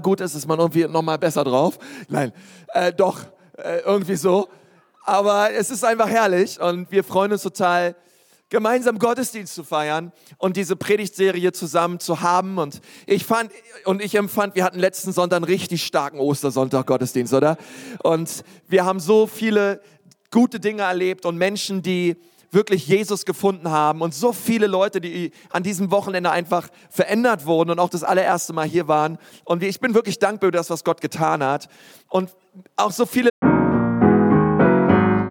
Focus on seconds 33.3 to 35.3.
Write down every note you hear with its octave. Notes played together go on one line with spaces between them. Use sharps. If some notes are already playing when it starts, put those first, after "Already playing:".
E2 C#3 F#3 A#3 D#4
A#1 A#2 A#3
G#2 E3 G#3 B3 F#4
D#2 D#3 G#3
C#3 F#3 A#3 E4 B4
G#1 G#2 F#3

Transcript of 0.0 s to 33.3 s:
gut ist, ist man irgendwie nochmal besser drauf. Nein, äh, doch, äh, irgendwie so. Aber es ist einfach herrlich und wir freuen uns total, gemeinsam Gottesdienst zu feiern und diese Predigtserie zusammen zu haben. Und ich fand und ich empfand, wir hatten letzten Sonntag einen richtig starken Ostersonntag Gottesdienst, oder? Und wir haben so viele gute Dinge erlebt und Menschen, die wirklich Jesus gefunden haben und so viele Leute, die an diesem Wochenende einfach verändert wurden und auch das allererste Mal hier waren. Und ich bin wirklich dankbar für das, was Gott getan hat. Und auch so viele